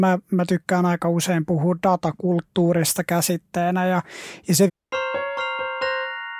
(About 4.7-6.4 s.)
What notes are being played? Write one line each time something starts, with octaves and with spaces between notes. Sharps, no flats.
C5 A#5 C#6 F6 C7 F7
C#5
C5 A#5 C#6 F6 C7 F7
C5
C5 F#6 A#6 F7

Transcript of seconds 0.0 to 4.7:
mä, mä tykkään aika usein puhua datakulttuurista käsitteenä ja, ja se